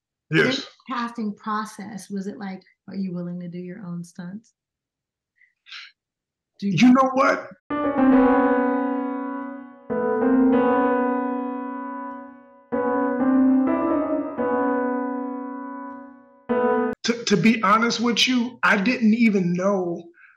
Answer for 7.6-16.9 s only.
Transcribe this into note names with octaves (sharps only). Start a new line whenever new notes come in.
D4
C#4
C4
B3 C#4
A3 B3
A#3 C4
B3 C#4
B3 C#4
C4 D4
D4 E4
D4
C#4 D#4
B3 C#4
A3 B3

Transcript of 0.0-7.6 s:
Yes. casting process was it like, are you willing to do your own stunts? You, know what?